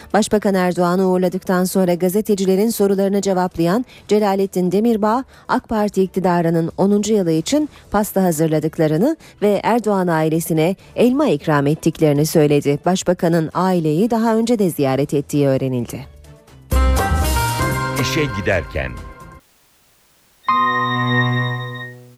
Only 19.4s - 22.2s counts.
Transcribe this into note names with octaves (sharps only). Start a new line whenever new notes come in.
B2 C6 D#6 A#6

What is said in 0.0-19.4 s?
Başbakan Erdoğan'ı uğurladıktan sonra gazetecilerin sorularını cevaplayan Celalettin Demirbağ AK Parti iktidarının 10. yılı için pasta hazırladıklarını ve Erdoğan ailesine elma ikram ettiklerini söyledi. Başbakanın aileyi daha önce de ziyaret ettiği öğrenildi. İşe giderken